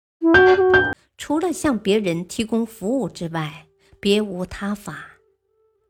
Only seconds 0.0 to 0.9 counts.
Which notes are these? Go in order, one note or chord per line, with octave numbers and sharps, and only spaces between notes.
E4
F#4 G6
G4
F#4
G6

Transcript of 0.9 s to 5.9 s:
除了向别人提供服务之外，别无他法。